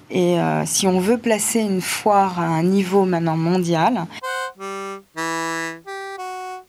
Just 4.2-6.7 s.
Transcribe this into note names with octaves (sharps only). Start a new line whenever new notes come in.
C5 F#5
G3
E3
G4
F#4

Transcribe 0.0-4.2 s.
Et euh, si on veut placer une foire à un niveau maintenant mondial,